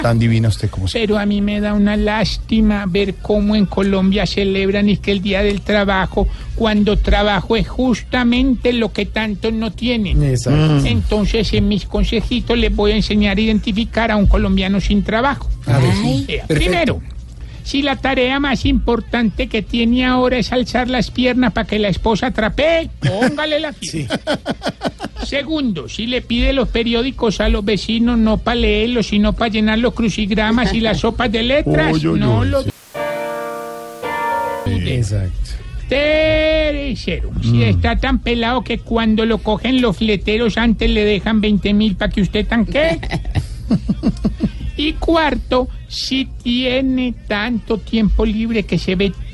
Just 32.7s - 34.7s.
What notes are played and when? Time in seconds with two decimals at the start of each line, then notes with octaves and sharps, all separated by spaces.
32.94 E3 A#3 D4 D5
34.03 A#3 D4 A#4 B4
34.31 C#5
34.45 B4